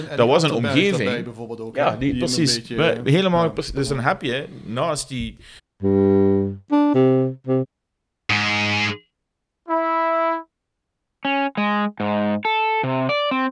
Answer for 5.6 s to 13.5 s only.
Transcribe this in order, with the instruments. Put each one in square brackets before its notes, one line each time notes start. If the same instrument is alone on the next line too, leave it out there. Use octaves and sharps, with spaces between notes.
[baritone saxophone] G2
D4
C3
C3
[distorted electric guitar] G#2 G#3
[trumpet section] E4
[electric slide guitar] C#4
G#3
G#2
A4
C3
D5
C4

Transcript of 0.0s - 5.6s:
Dat was een omgeving. Ook, ja, die, precies. Beetje, helemaal, dus dan heb je naast die